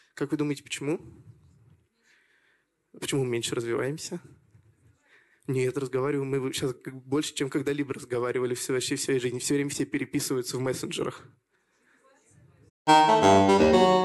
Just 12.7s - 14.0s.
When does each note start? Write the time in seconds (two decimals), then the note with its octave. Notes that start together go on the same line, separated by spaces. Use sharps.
12.88 D#3
13.08 A3
13.22 G2
13.48 G3
13.60 D#2
13.73 F#3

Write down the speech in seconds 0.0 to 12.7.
Как вы думаете, почему? Почему мы меньше развиваемся? Нет, разговариваем мы сейчас больше, чем когда-либо разговаривали все, вообще в своей жизни. Все время все переписываются в мессенджерах.